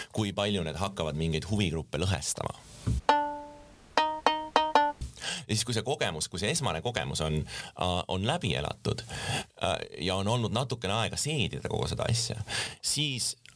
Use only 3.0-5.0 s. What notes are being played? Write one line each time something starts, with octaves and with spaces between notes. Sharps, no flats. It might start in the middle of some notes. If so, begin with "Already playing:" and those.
D4
D#4
D#4
D#4
D4